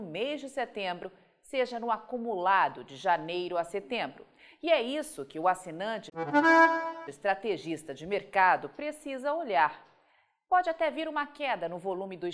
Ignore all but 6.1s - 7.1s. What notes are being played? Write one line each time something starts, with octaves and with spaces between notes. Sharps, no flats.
E3
D3
D4
E4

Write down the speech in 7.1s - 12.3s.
estrategista de mercado precisa olhar. Pode até vir uma queda no volume dos